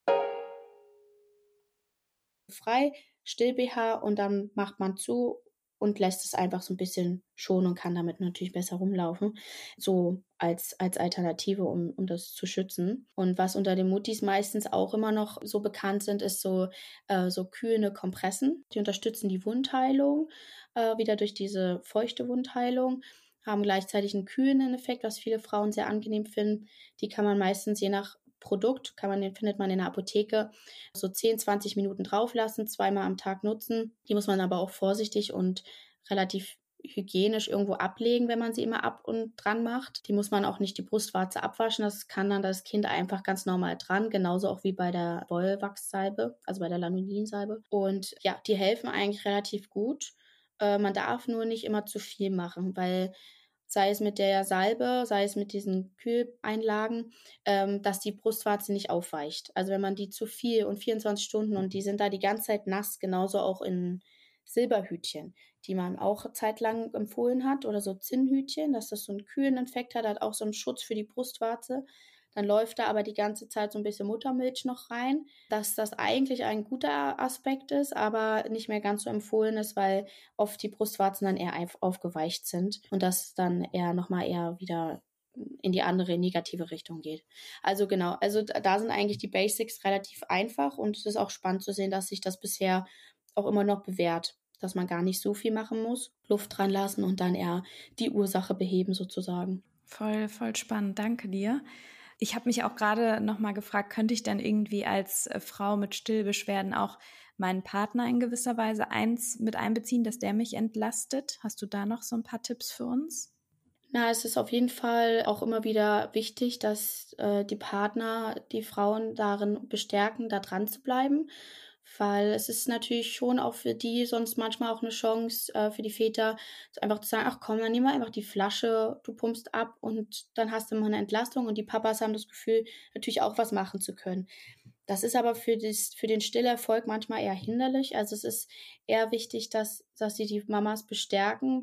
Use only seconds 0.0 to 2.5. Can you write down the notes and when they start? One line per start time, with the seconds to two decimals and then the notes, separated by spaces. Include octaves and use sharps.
0.08 G#4 A#4 C#5 G5 G#5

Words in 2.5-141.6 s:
frei, still BH und dann macht man zu und lässt es einfach so ein bisschen schonen und kann damit natürlich besser rumlaufen. So als, als Alternative, um, um das zu schützen. Und was unter den Muttis meistens auch immer noch so bekannt sind, ist so, äh, so kühlende Kompressen. Die unterstützen die Wundheilung, äh, wieder durch diese feuchte Wundheilung haben gleichzeitig einen kühlenden Effekt, was viele Frauen sehr angenehm finden. Die kann man meistens je nach Produkt, kann man, den findet man in der Apotheke, so 10, 20 Minuten drauflassen, zweimal am Tag nutzen. Die muss man aber auch vorsichtig und relativ hygienisch irgendwo ablegen, wenn man sie immer ab und dran macht. Die muss man auch nicht die Brustwarze abwaschen. Das kann dann das Kind einfach ganz normal dran, genauso auch wie bei der Wollwachssalbe, also bei der Lanolinsalbe. Und ja, die helfen eigentlich relativ gut. Äh, man darf nur nicht immer zu viel machen, weil sei es mit der Salbe, sei es mit diesen Kühleinlagen, ähm, dass die Brustwarze nicht aufweicht. Also wenn man die zu viel und 24 Stunden und die sind da die ganze Zeit nass, genauso auch in Silberhütchen, die man auch zeitlang empfohlen hat oder so Zinnhütchen, dass das so einen kühlen Infekt hat, hat auch so einen Schutz für die Brustwarze. Dann läuft da aber die ganze Zeit so ein bisschen Muttermilch noch rein, dass das eigentlich ein guter Aspekt ist, aber nicht mehr ganz so empfohlen ist, weil oft die Brustwarzen dann eher aufgeweicht sind und das dann eher nochmal eher wieder in die andere negative Richtung geht. Also genau, also da sind eigentlich die Basics relativ einfach und es ist auch spannend zu sehen, dass sich das bisher auch immer noch bewährt, dass man gar nicht so viel machen muss, Luft dran lassen und dann eher die Ursache beheben sozusagen. Voll, voll spannend. Danke dir. Ich habe mich auch gerade noch mal gefragt, könnte ich denn irgendwie als äh, Frau mit Stillbeschwerden auch meinen Partner in gewisser Weise eins mit einbeziehen, dass der mich entlastet? Hast du da noch so ein paar Tipps für uns? Na, es ist auf jeden Fall auch immer wieder wichtig, dass äh, die Partner die Frauen darin bestärken, da dran zu bleiben. Weil es ist natürlich schon auch für die sonst manchmal auch eine Chance äh, für die Väter, einfach zu sagen, ach komm, dann nehmen wir einfach die Flasche, du pumpst ab und dann hast du mal eine Entlastung und die Papas haben das Gefühl, natürlich auch was machen zu können. Das ist aber für, das, für den Stillerfolg manchmal eher hinderlich. Also es ist eher wichtig, dass, dass sie die Mamas bestärken,